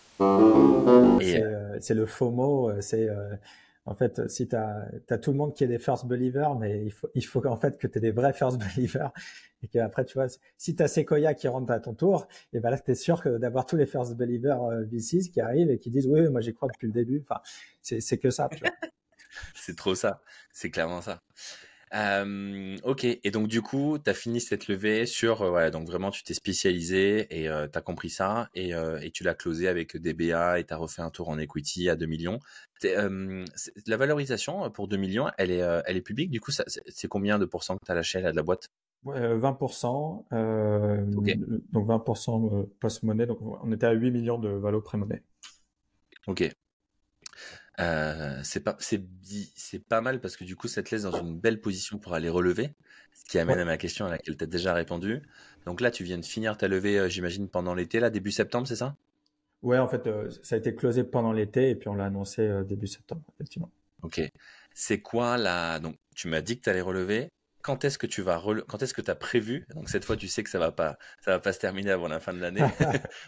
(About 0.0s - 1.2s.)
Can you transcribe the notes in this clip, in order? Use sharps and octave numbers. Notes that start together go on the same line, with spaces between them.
G2
A2
C#2
C3
B2
G1